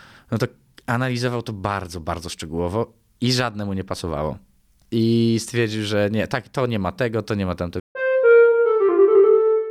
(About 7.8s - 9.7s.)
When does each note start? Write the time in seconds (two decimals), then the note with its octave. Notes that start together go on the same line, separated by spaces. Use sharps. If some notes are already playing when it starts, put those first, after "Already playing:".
7.95 C5
8.23 A#4
8.52 A#4
8.65 A4
8.80 G4
8.89 F4
8.98 G4
9.08 A4
9.15 G4
9.24 A4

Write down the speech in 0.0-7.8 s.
no to analizował to bardzo, bardzo szczegółowo i żadne mu nie pasowało. I stwierdził, że nie, tak, to nie ma tego, to nie ma tamto.